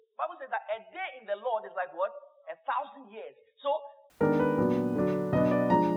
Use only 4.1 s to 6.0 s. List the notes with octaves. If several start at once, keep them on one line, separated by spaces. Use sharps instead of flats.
D#3 G#3 B3 D4 A#4
B4
A#2 F#3 B3 D4
D3 F#3 D4
B2 F#3 B3 D4 D#5
D5
F3 G#3 D4 A#5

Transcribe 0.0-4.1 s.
Bible says that a day in the Lord is like what? A thousand years. So,